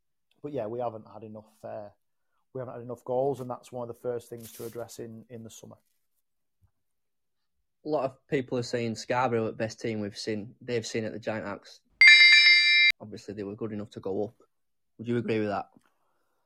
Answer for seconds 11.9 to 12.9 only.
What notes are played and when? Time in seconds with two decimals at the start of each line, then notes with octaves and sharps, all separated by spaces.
12.01 C7
12.07 A6 D7
12.20 C7
12.32 A6 D7
12.46 C7